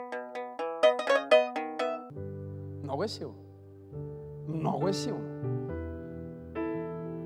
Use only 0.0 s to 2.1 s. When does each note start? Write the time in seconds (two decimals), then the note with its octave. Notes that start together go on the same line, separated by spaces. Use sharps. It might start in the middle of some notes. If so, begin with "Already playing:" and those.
Already playing: B3
0.12 B2
0.35 B3
0.59 E3
0.83 B3 D#5
0.99 D#5
1.07 C#3 C#5
1.15 D#5
1.31 B3 D#5
1.56 D#3
1.79 B3 E5